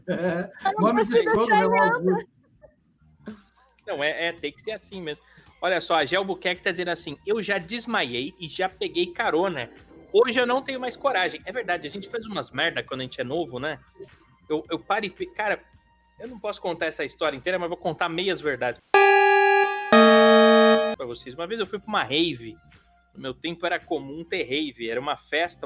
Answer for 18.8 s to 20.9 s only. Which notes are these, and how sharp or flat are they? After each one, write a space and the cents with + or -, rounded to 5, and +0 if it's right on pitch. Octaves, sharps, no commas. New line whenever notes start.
G4 +15 G#5 +0
A3 +35 D#5 +0 G#5 +0